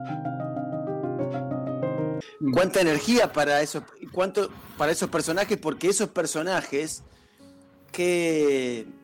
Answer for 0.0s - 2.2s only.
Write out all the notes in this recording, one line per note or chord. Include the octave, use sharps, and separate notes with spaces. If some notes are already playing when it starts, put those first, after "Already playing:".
Already playing: C3 F5
D#3 G5
C3 F5
D#3 D#5
C3 F5
D#3 D#5
D#3 G4
C3 F4
C3 C#5
C3 F5
C3 D#5
C3 D#5
D#3 C5
D#3 A#4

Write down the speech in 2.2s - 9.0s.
Mm. ¿Cuánta energía para esos, cuánto, para esos personajes? Porque esos personajes, qué,